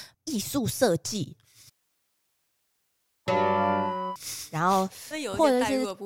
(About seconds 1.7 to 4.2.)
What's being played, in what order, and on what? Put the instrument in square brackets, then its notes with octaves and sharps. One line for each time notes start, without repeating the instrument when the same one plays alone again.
[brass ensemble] G2 D5 F5 [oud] F#3 [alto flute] A5 [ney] B5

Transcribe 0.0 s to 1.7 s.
艺术设计，